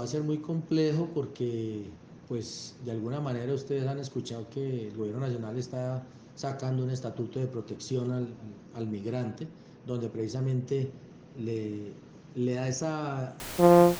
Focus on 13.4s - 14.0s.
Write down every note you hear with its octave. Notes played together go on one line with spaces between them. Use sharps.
F3